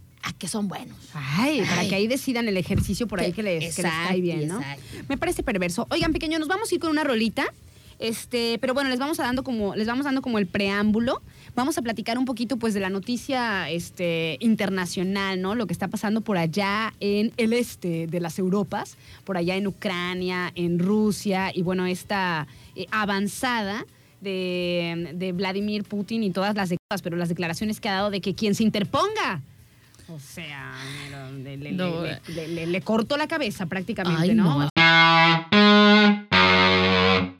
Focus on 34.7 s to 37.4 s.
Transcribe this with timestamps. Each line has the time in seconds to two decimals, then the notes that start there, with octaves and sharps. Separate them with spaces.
34.77 E3
35.53 G#3
36.32 F#2